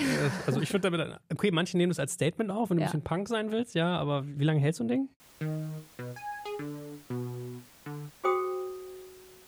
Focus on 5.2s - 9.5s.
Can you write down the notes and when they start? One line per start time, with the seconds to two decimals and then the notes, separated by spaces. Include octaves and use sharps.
5.41 D#3
5.99 B2
6.16 G#5
6.45 G#4
6.59 D3
7.10 B2
7.86 D3
8.24 F#4 G#4 C5 G5 D#6